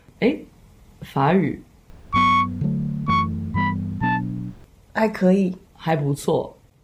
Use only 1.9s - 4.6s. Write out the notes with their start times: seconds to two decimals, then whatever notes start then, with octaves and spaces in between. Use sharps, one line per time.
2.14 G2 F#3 B3 C#6
2.61 D3 F#3 A3
3.08 F#2 E3 A3 C#6
3.54 G2 E3 G3 B3 B5
4.01 B2 F#3 B3 D4 A5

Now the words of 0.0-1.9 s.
诶，法语